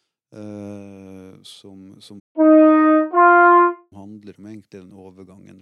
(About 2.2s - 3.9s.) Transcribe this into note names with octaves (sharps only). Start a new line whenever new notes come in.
D#4
F4